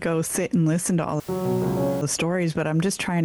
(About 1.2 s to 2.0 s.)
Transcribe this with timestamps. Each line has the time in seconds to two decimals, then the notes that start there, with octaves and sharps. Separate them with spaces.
1.28 F#3
1.45 B2
1.61 C#2
1.77 C#4